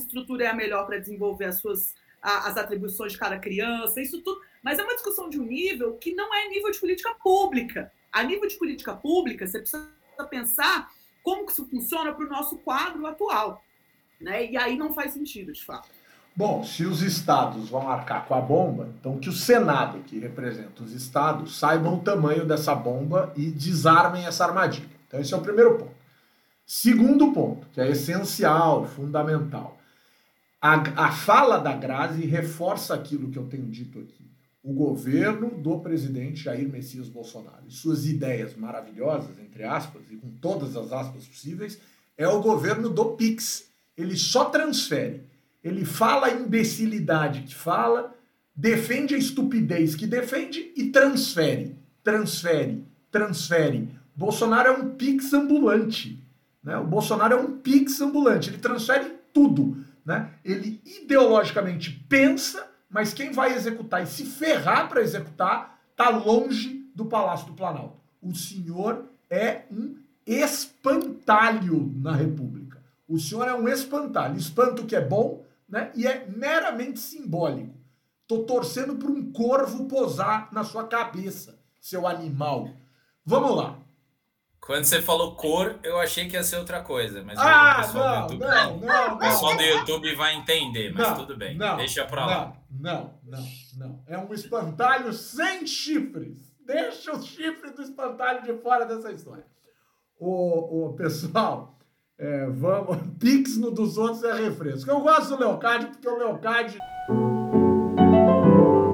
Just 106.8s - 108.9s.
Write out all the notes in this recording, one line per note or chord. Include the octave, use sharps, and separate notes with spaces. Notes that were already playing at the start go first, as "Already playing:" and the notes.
Already playing: F#5
B2 A3
F#2 F#3 A3
F#2 F#3 A3 F#5
E5
C5
G2 E3 G3 B4
A4
G4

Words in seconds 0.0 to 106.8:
estrutura é a melhor para desenvolver as suas a, as atribuições de cada criança, isso tudo. Mas é uma discussão de um nível que não é nível de política pública. A nível de política pública, você precisa pensar como que isso funciona para o nosso quadro atual. Né? E aí não faz sentido, de fato. Bom, se os estados vão arcar com a bomba, então que o Senado, que representa os estados, saibam o tamanho dessa bomba e desarmem essa armadilha. Então, esse é o primeiro ponto. Segundo ponto, que é essencial, fundamental. A, a fala da Grazi reforça aquilo que eu tenho dito aqui. O governo do presidente Jair Messias Bolsonaro e suas ideias maravilhosas, entre aspas, e com todas as aspas possíveis, é o governo do PIX. Ele só transfere. Ele fala a imbecilidade que fala, defende a estupidez que defende e transfere. Transfere, transfere. Bolsonaro é um PIX ambulante. Né? O Bolsonaro é um PIX ambulante. Ele transfere tudo. Né? Ele ideologicamente pensa mas quem vai executar e se ferrar para executar está longe do Palácio do Planalto. O senhor é um espantalho na República. O senhor é um espantalho. Espanto que é bom né? e é meramente simbólico. Tô torcendo para um corvo posar na sua cabeça, seu animal. Vamos lá. Quando você falou cor, eu achei que ia ser outra coisa, mas ah, o pessoal não, do YouTube, não, não, o pessoal do YouTube vai entender, mas não, tudo bem. Não, Deixa pra lá. Não, não, não. É um espantalho sem chifres. Deixa o chifre do espantalho de fora dessa história. O, o pessoal, é, vamos. Pix no dos outros é refresco. Eu gosto do Leocádio, porque o Leocádio